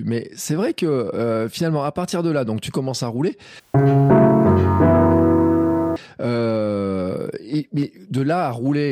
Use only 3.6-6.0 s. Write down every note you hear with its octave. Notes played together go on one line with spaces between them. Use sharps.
C#3
F#3 A3 E4
F#2
E3 B3 E4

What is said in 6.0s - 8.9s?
et, mais de là à rouler